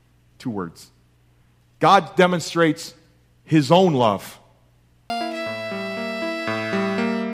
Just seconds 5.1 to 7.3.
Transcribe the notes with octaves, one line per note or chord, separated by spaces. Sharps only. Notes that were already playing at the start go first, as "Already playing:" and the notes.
Already playing: A#3 F5
E4
E5
A2
G3
A#3
E4
A2
G3
A#3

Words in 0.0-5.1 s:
Two words. God demonstrates his own love.